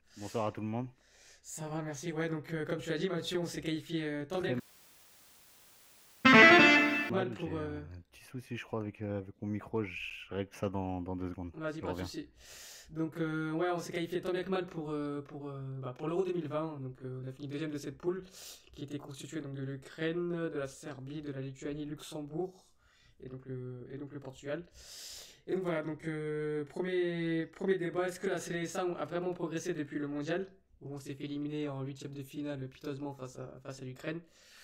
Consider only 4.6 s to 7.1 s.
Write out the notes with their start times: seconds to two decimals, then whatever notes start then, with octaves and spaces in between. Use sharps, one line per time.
6.25 C4
6.34 A3
6.42 E4
6.51 F4
6.59 D4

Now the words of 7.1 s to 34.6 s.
mal pour. euh, un petit souci, je crois, avec, euh, avec mon micro. Je règle ça dans, dans deux secondes. Vas-y, pas de souci. Donc, euh, ouais, on s'est qualifié tant bien que mal pour, euh, pour, euh, bah, pour l'Euro 2020. Donc, euh, on a fini deuxième de cette poule qui était constituée donc, de l'Ukraine, de la Serbie, de la Lituanie, Luxembourg et donc le, et donc le Portugal. Et donc voilà, donc euh, premier, premier débat, est-ce que la CLSA a vraiment progressé depuis le mondial? Où on s'est fait éliminer en huitième de finale piteusement face à, face à l'Ukraine